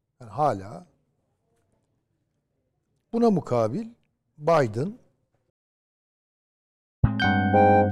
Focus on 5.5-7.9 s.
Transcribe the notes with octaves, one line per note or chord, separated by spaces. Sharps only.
A2 G#3 C4
G2 F#5 G6
G#2 G5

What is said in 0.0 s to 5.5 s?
Yani hala buna mukabil Biden